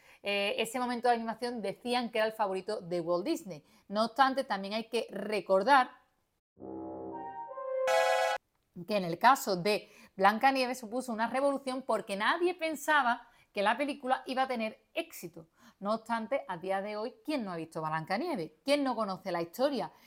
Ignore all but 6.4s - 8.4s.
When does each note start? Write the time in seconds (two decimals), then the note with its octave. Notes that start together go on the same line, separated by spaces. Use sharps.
6.59 C2 F#2
7.13 G5 A#5
7.50 C5 C#5
7.87 E5 F#5 G#5